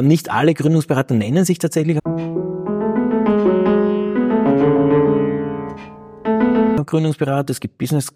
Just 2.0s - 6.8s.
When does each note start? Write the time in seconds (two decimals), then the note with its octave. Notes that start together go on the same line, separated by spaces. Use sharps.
2.05 E3
2.36 F#3
2.66 G#3
2.81 A3
2.96 B3
3.11 A3
3.26 G#3
3.45 F#3
3.66 G#3
4.15 B3
4.30 A3
4.46 C#3
4.60 D3
4.75 C#3
4.90 D3
5.05 G#3
6.25 A3
6.40 B3
6.55 A3